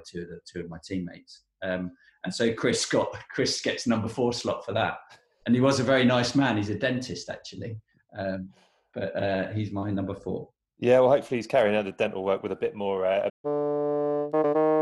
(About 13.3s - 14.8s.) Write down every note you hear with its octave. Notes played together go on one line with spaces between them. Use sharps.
D3
D#3
D3
D#3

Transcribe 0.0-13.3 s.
two of the two of my teammates. Um, and so Chris got Chris gets number four slot for that. And he was a very nice man. He's a dentist actually, um, but uh, he's my number four. Yeah, well, hopefully he's carrying out the dental work with a bit more uh, a